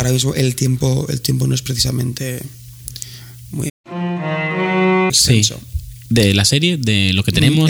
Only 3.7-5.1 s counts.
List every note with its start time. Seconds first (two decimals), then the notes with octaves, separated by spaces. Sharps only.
3.87 F3
4.21 D#3
4.55 F#3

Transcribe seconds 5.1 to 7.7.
extenso. De la serie, de lo que tenemos.